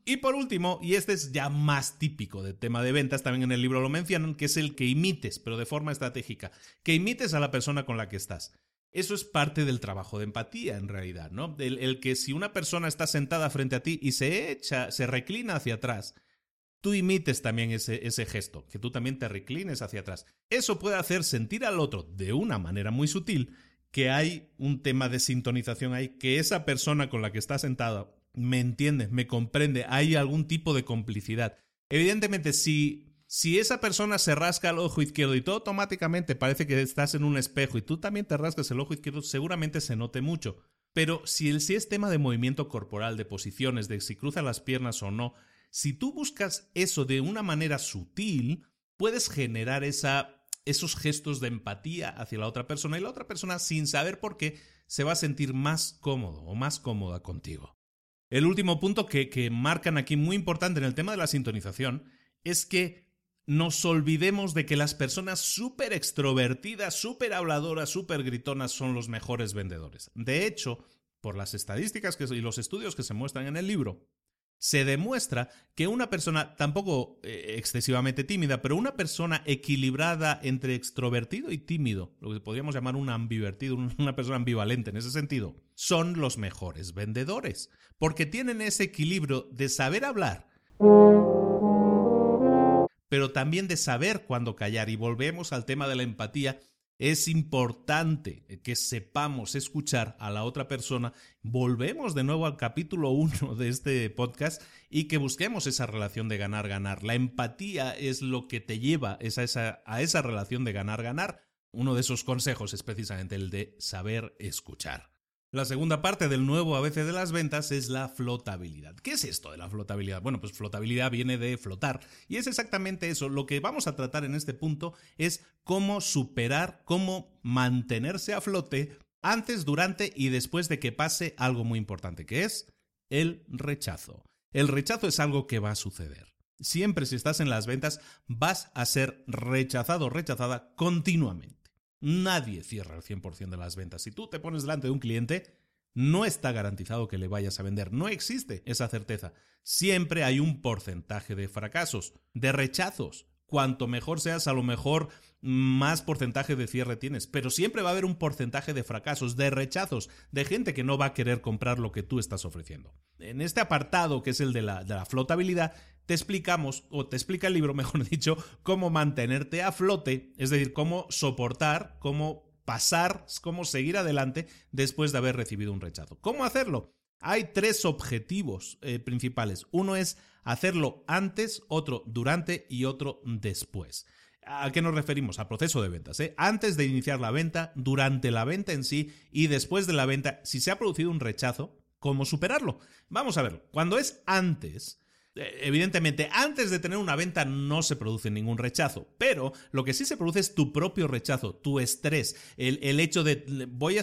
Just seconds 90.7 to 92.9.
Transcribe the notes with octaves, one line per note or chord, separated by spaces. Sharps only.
G#2 F3 G#3
G3
G2 D#3 G#3
A#3
F2 C#3 F3 C4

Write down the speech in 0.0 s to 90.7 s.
Y por último, y este es ya más típico del tema de ventas, también en el libro lo mencionan, que es el que imites, pero de forma estratégica, que imites a la persona con la que estás. Eso es parte del trabajo de empatía, en realidad, ¿no? el que si una persona está sentada frente a ti y se echa, se reclina hacia atrás, tú imites también ese, ese gesto, que tú también te reclines hacia atrás. Eso puede hacer sentir al otro de una manera muy sutil que hay un tema de sintonización ahí, que esa persona con la que está sentada me entiende, me comprende, hay algún tipo de complicidad. Evidentemente, si, si esa persona se rasca el ojo izquierdo y todo automáticamente parece que estás en un espejo y tú también te rascas el ojo izquierdo, seguramente se note mucho. Pero si, el, si es tema de movimiento corporal, de posiciones, de si cruza las piernas o no, si tú buscas eso de una manera sutil, puedes generar esos gestos de empatía hacia la otra persona y la otra persona, sin saber por qué, se va a sentir más cómodo o más cómoda contigo. El último punto que marcan aquí muy importante en el tema de la sintonización es que nos olvidemos de que las personas súper extrovertidas, súper habladoras, súper gritonas son los mejores vendedores. De hecho, por las estadísticas y los estudios que se muestran en el libro, se demuestra que una persona, tampoco eh, excesivamente tímida, pero una persona equilibrada entre extrovertido y tímido, lo que podríamos llamar un ambivertido, una persona ambivalente en ese sentido, son los mejores vendedores, porque tienen ese equilibrio de saber hablar,